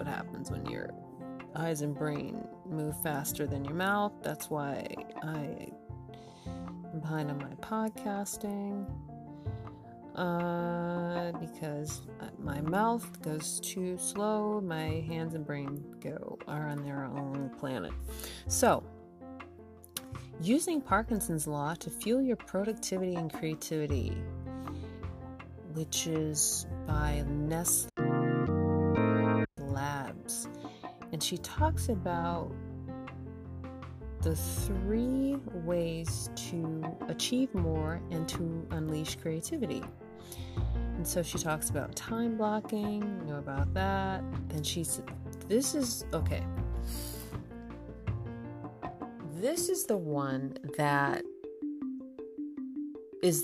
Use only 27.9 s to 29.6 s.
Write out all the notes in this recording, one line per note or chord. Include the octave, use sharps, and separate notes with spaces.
C3 D#3 A#3 F4
F#2 D#3 A#3
A2 A3 C4 D#4 A#4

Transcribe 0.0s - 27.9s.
what happens when your eyes and brain move faster than your mouth. That's why I am behind on my podcasting. Uh, because my mouth goes too slow, my hands and brain go are on their own planet. So, using Parkinson's law to fuel your productivity and creativity, which is by Ness